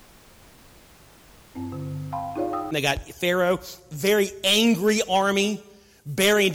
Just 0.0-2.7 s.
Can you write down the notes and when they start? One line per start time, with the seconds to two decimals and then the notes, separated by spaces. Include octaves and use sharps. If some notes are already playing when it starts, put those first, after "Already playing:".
1.55 G2 C4
1.72 D3
2.12 F5 G5 A5 B5 C6
2.36 D#4 F4 G#4 C#5 D5 F5
2.53 G5 D#6 E6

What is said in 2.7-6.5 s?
They got Pharaoh, very angry army, down.